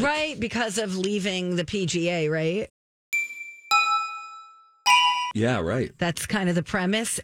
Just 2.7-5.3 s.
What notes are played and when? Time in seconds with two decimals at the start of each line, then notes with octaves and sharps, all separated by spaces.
3.13 D7
3.71 G#5 E6
4.86 G#5 B5 B6 D7 F7